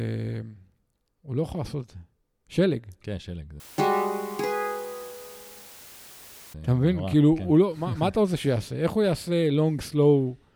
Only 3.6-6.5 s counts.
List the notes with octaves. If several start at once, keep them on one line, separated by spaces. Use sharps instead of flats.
G3 G#3 F#4
G#4 B4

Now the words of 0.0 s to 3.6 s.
הוא לא יכול לעשות את זה. שלג, כן, שלג.